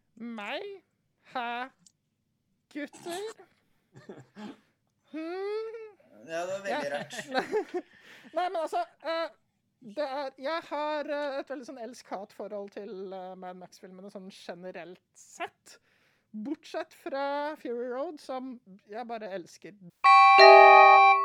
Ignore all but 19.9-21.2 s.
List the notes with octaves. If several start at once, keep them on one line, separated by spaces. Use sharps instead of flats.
G5 C#6 B6
G4 D#5 E5 G#5 A#6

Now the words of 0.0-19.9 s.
meg. Hæ, gutter? Hmm. Ja, det var veldig rart. Nei, men altså eh, det er Jeg har eh, et veldig sånn elsk-hat-forhold til uh, Mad Max-filmene sånn generelt sett. Bortsett fra Fury Road, som jeg bare elsker